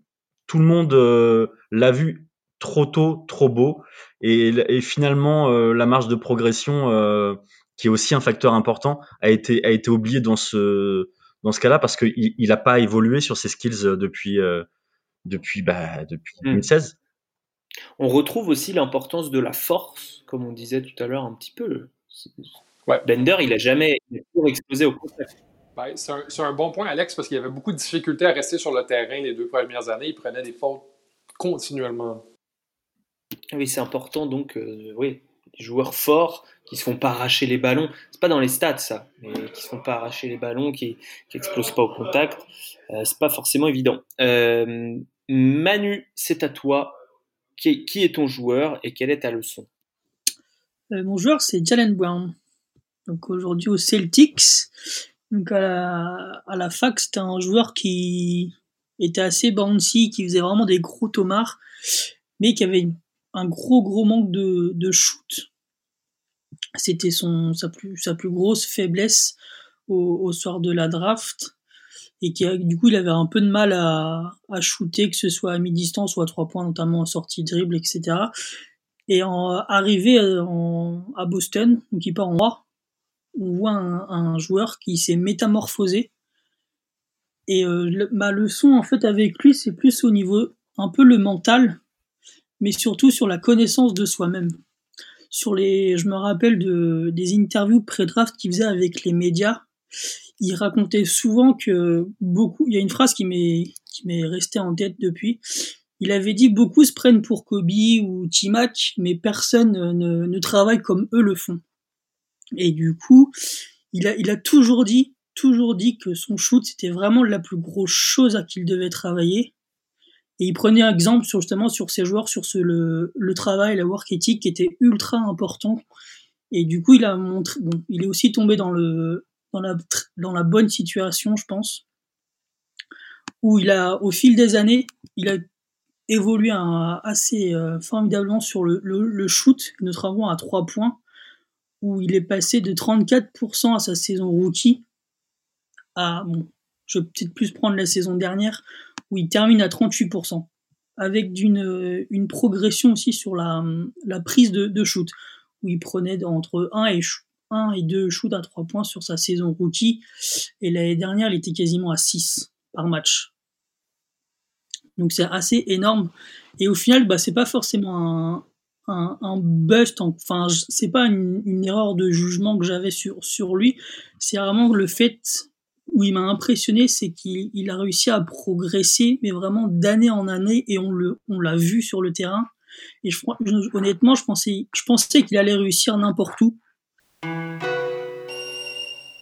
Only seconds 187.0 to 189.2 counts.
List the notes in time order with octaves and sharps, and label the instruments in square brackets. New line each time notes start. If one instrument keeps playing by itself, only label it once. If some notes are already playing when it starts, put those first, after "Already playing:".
[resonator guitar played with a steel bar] E3
C#3 F#4 B4
[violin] F7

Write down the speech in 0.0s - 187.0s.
tout le monde l'a vu trop tôt, trop beau. Et, et finalement, la marge de progression qui est aussi un facteur important, a été, a été oublié dans ce, dans ce cas-là parce qu'il n'a pas évolué sur ses skills euh, depuis, euh, depuis, bah, depuis 2016. Hmm. On retrouve aussi l'importance de la force, comme on disait tout à l'heure un petit peu. Bender, il a jamais toujours explosé au contact. Ben, c'est un, bon point, Alex, parce qu'il y avait beaucoup de difficultés à rester sur le terrain les deux premières années. Il prenait des fautes continuellement. Oui, c'est important, donc, euh, oui, des joueurs forts qui se font pas arracher les ballons. C'est pas dans les stats, ça, mais qui se font pas arracher les ballons, qui, qui explosent pas au contact. Euh, c'est pas forcément évident. Euh, Manu, c'est à toi. Qui qui est, ton joueur et quelle est ta leçon? Mon joueur, c'est Jalen Brown. Donc aujourd'hui au Celtics. Donc à la, à la fac, c'était un joueur qui était assez bouncy, qui faisait vraiment des gros tomards, mais qui avait un gros gros manque de, de shoot. C'était son sa plus sa plus grosse faiblesse au, au soir de la draft et qui du coup il avait un peu de mal à, à shooter que ce soit à mi-distance ou à trois points notamment en sortie dribble etc et en arrivé en, à Boston donc il part en droit on voit un, joueur qui s'est métamorphosé. Et euh, ma leçon en fait avec lui, c'est plus au niveau un peu le mental, mais surtout sur la connaissance de soi-même. Sur les, je me rappelle de des interviews pré-draft qu'il faisait avec les médias. Il racontait souvent que beaucoup, il y a une phrase qui m'est restée en tête depuis. Il avait dit beaucoup se prennent pour Kobe ou Timac, mais personne ne, ne travaille comme eux le font. Et du coup, il a, il a toujours dit, toujours dit que son shoot, c'était vraiment la plus grosse chose à qui il devait travailler. Et il prenait un exemple sur, justement sur ses joueurs, sur ce, le, le travail, la work ethic qui était ultra important. Et du coup, il a montré, bon, il est aussi tombé dans le, dans la, dans la bonne situation, je pense, où il a, au fil des années, il a évolué assez euh, formidablement sur le, le, le shoot, notamment à trois points où il est passé de 34% à sa saison rookie à, bon, je vais peut-être plus prendre la saison dernière, où il termine à 38%, avec d'une, une progression aussi sur la, la prise de, shoot, où il prenait entre 1 et, 1 et 2 shoots à 3 points sur sa saison rookie, et l'année dernière, il était quasiment à 6 par match. Donc c'est assez énorme. Et au final, bah, c'est pas forcément un, un, un bust. Enfin, c'est pas une, une, erreur de jugement que j'avais sur, sur lui. C'est vraiment le fait où il m'a impressionné, c'est qu'il il a réussi à progresser, mais vraiment d'année en année, et on le, on l'a vu sur le terrain. Et je, honnêtement, je pensais, je pensais qu'il allait réussir n'importe où,